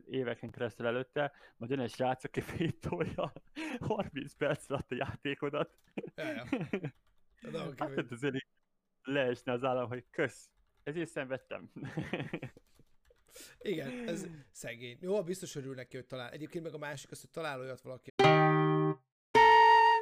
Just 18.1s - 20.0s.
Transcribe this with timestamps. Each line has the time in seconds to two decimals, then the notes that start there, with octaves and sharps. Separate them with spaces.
18.19 D#3 G4
19.35 A4 A#5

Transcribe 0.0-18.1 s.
éveken keresztül előtte, majd jön egy srác, aki fétolja 30 perc alatt a játékodat. Ja, ja. hát azért leesne az állam, hogy kösz, ezért szenvedtem. Igen, ez szegény. Jó, biztos örül neki, hogy talál. Egyébként meg a másik az, hogy talál olyat valaki